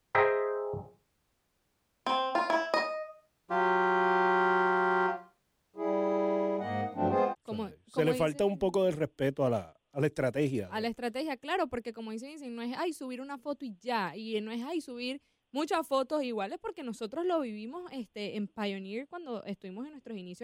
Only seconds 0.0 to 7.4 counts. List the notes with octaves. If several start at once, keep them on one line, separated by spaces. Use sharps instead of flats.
G#4 C5 D#5 E5 G5 A#5
C4
F4
E4
D#5
F#3 F4 G4
G3 E4 G#4
G#2 A#3 D#5 F#5
G2 F3 F#3 A3 C4 D4
G#3 B3 C4 F4 G#4 C5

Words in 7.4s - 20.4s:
Como-. Se como le falta un poco de respeto a la, a la estrategia. A la estrategia, claro, porque como dice Vincent, no es, ay, subir una foto y ya, y no es, ay, subir muchas fotos iguales, porque nosotros lo vivimos este, en Pioneer cuando estuvimos en nuestros inicios